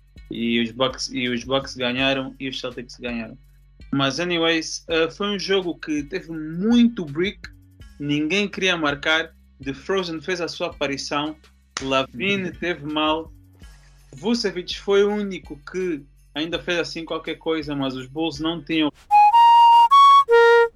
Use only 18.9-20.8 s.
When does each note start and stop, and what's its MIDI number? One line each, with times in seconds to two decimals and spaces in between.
19.12 19.31 80
19.33 19.85 82
19.91 20.19 85
20.29 20.62 70